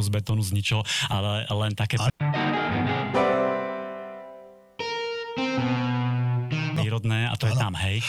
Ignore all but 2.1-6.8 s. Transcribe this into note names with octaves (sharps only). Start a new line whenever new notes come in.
D3
G3 A#3 D#4 F#4 D#5
A#3 G#4
F2 G#2 B3
C3 G#3 G#4
G3 C4 B4 D5 E5 F#5
A#4
C4
B2
D#3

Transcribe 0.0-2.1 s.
z betónu, z ničoho, ale len také ano.